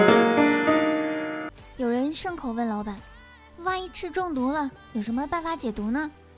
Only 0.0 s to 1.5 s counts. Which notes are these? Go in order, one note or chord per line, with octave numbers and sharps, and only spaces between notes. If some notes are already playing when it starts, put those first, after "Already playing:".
Already playing: F#3 G#3
A#3
D4
D#4